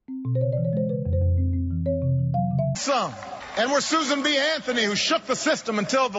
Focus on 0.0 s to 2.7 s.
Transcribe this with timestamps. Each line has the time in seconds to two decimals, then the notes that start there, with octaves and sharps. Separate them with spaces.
0.08 C4
0.25 B2
0.35 C5
0.41 C#3 C#5
0.53 D5
0.58 E3
0.65 C#5
0.73 G#3 C5
0.89 C#3 B4
1.06 F2
1.13 C5
1.22 F2
1.38 C4
1.54 C4
1.71 E3
1.86 C4 C#5
2.02 C3
2.19 E3
2.34 F#3 F5
2.51 C#3
2.59 E5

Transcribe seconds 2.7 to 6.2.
some. And we're Susan B. Anthony, who shook the system until the